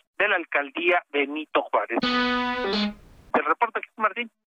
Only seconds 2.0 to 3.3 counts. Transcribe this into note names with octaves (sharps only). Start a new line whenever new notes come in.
B3
G3
G#3